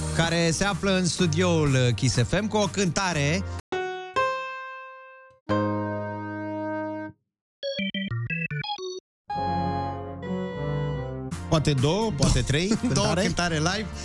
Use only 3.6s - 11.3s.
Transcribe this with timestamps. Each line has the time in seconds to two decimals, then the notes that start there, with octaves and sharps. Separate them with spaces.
3.72 F#4
4.16 C5
5.49 G#2 B2 D#4 C5
7.63 C#5
7.79 G3
7.94 G3
8.11 A#2
8.30 E3
8.51 D3
8.64 G#5
8.78 F#4
9.30 F#1 C#3 F3 G#5
10.23 F#3 B4
10.57 C2 D3
10.94 C3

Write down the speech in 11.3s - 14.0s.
Poate două, poate trei cântare. Două cântare live